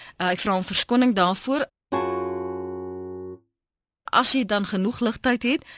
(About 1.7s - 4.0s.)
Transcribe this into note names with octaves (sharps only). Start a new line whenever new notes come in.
F#2 F4 F#4 G#4 G#5 A5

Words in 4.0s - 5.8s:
As jy dan genoeg ligtyd het,